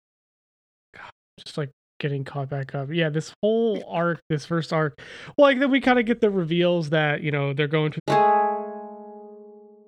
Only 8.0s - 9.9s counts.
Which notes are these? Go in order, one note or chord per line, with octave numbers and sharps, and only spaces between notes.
G#3 A3 G#4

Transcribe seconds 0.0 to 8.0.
God, just like getting caught back up. Yeah, this whole arc, this first arc. Well, like then we kind of get the reveals that, you know, they're going to